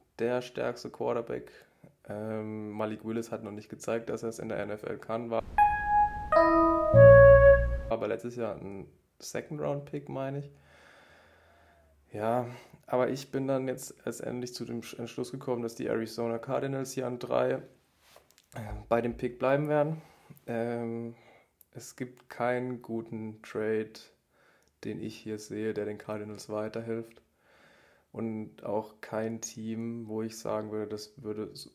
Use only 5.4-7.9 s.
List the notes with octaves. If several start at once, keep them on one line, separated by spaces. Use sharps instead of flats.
G#5
E4 D#5
A#1 C#5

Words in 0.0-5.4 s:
der stärkste Quarterback. Ähm, Malik Willis hat noch nicht gezeigt, dass er es in der NFL kann, war